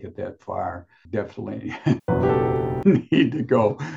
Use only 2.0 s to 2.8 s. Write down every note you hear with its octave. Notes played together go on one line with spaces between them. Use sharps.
F#1 E2 B2 F#3 B4
G4
A4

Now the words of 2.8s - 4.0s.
need to go